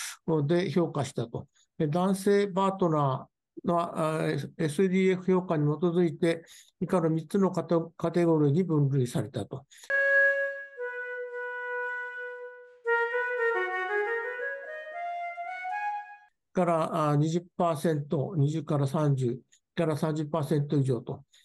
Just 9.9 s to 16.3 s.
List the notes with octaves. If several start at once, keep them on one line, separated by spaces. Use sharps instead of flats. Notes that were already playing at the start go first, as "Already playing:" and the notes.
Already playing: C#5
B4
B4
A#4
B4
A#4
F#4
F#4
G#4
A#4
B4
C#5
F5
D#5
F5
F5
F#5
G#5